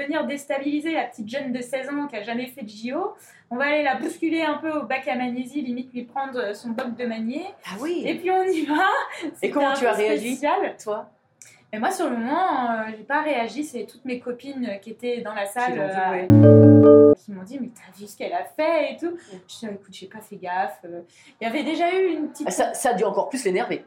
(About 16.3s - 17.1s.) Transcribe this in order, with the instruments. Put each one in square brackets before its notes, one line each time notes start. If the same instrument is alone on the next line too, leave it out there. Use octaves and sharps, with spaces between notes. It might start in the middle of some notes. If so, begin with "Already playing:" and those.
Already playing: [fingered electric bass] A2 [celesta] D4
[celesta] A4 D5
D4
A4 D5